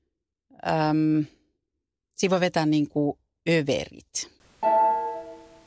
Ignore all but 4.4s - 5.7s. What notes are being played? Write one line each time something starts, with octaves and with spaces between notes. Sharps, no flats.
E4 A#4 E5 A5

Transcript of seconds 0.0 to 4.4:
äm, siinä voi vetää niin kuin överit.